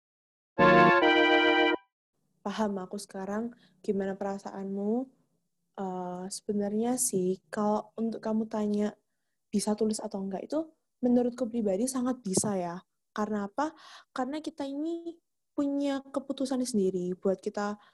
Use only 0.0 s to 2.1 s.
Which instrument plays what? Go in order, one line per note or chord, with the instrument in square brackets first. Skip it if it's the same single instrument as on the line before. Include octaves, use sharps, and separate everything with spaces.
[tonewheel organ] D#3 F#3 A#3 [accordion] F4 C#5 A5
[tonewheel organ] D#4 F4 A#4 [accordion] G5 B5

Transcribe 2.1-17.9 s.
Paham aku sekarang gimana perasaanmu. Uh, sebenarnya sih kalau untuk kamu tanya bisa tulis atau enggak itu menurutku pribadi sangat bisa ya. Karena apa? Karena kita ini punya keputusan sendiri buat kita